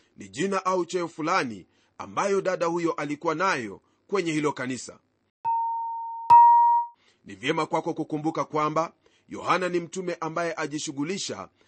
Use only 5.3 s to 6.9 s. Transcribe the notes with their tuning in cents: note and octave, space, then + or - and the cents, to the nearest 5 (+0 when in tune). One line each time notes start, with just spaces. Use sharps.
A#5 -25
A#5 +20